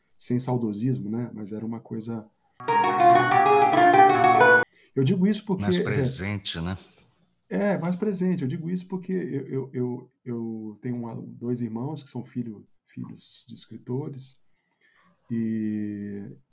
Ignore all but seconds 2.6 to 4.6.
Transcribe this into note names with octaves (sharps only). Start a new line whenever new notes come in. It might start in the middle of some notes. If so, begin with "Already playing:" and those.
Already playing: B2
G#3 A#4
F#4
B2
F4
B2
F#4
A#2 G4
G#4
A#2
G4
A3 E4
F4
A#2 G4
F#4
A#2
F#4
A3
B4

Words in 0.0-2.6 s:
sem saudosismo, né, mas era uma coisa...